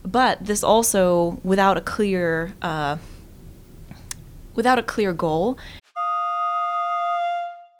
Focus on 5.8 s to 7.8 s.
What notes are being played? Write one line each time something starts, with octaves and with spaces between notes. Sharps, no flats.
F5 D#6